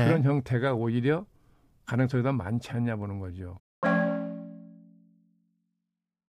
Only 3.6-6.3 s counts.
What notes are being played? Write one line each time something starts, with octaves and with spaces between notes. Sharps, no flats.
F3 A3 C#4 D5 G5 C#6